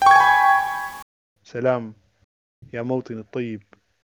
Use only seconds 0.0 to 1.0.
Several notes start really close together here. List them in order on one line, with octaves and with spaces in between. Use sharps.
G5 C#6 G#6 G#5 B5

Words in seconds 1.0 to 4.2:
سلام يا موطن الطيب.